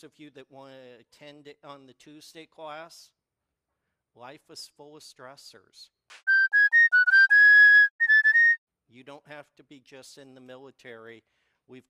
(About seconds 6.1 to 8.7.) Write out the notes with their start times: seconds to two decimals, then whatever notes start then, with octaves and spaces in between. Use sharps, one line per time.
6.28 G6
6.53 G#6
6.73 A#6
6.93 F#6
7.07 F#6
7.12 G6
7.30 G#6
8.00 A#6
8.08 A6
8.24 A6
8.34 A#6